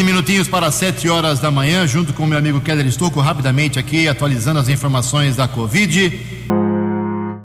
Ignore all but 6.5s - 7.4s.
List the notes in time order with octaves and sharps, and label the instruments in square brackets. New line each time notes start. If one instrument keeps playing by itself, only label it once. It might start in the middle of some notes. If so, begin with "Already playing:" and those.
Already playing: [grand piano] G#2 F3 G#3 F#5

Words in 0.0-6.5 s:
minutinhos para 7 horas da manhã, junto com meu amigo Keller Estocco, rapidamente aqui atualizando as informações da Covid